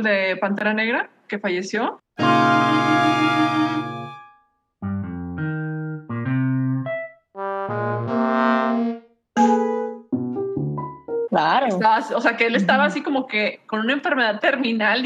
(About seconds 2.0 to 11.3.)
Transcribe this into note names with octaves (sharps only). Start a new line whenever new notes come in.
A#2 C#3 D#4 F4 F5 G#5 D6
G2
F2
D#3
A#2
C3
E5
G3
A#2 G#3
C3 A#3
A#3 G#4 A4 B4
B2
G4
D2
B5
A#4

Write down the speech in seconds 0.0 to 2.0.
de Pantera Negra, que falleció.